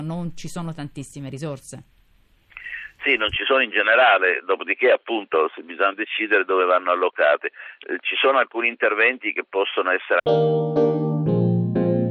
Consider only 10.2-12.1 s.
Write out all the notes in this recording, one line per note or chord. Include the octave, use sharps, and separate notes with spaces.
D#3 A#3 D4 G4
D#3 A#3 D4 G4
A#2 F3 G#3 C4
A#2 F3 G#3 C4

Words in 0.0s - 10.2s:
non ci sono tantissime risorse. Sì, non ci sono in generale, dopodiché appunto bisogna decidere dove vanno allocate. Eh, ci sono alcuni interventi che possono essere